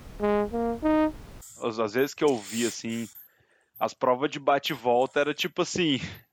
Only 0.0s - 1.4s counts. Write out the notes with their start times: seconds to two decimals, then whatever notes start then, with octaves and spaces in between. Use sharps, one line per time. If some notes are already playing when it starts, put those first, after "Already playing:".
0.21 G#3
0.52 A#3
0.83 D#4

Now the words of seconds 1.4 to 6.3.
às vezes que eu vi, assim, as provas de bate-volta era tipo assim,